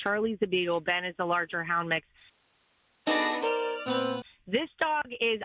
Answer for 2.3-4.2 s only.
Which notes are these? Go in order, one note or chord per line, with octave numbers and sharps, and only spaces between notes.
B3 D4 D#4 F#4 G#4 A4 A#6
A#4 C5 D5 F6
A#2 B3 C4 B4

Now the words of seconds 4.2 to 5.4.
This dog is.